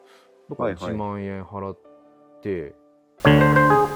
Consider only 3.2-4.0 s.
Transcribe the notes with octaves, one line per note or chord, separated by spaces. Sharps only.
D2 D3 C#5
C5
C5
G#4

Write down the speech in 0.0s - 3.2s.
だからはいはい1万円払っ て、